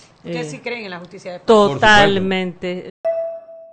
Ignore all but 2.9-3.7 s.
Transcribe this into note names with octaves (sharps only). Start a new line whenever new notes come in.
E5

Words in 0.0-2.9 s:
¿Ustedes Eh, sí creen en la justicia de paz? Totalmente.